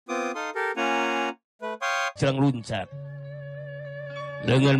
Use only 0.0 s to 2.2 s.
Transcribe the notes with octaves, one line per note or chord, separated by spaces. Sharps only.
B3 C4 F4 D6 D#6
D#4 A4 F5 C6 D#6
G4 A4 A#4
A#3 C#4 F4 F#5 G#5 A#5
A3 B4
C#5 F5 G5 C6 C#6 D#6